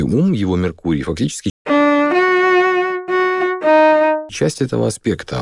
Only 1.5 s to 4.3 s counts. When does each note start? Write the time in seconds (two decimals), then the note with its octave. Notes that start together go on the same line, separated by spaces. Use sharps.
1.68 D4
2.14 F#4
3.10 F#4
3.63 D#4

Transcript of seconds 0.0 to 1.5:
ум его Меркурий фактически